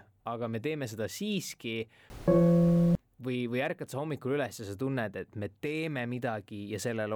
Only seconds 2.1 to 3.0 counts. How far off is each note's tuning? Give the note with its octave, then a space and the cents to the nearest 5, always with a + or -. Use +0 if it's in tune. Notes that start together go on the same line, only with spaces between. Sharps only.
F3 -35 C#5 +0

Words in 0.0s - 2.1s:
aga me teeme seda siiski